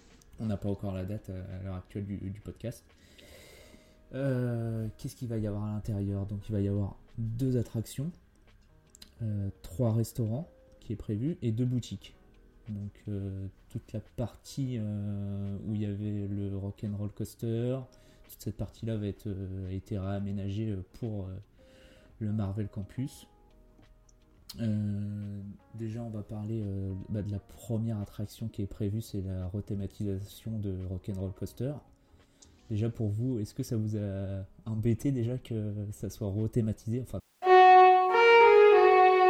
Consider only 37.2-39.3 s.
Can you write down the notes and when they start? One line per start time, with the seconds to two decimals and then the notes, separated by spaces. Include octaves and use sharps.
37.45 F#4
38.11 A#4
38.43 G#4
38.77 F#4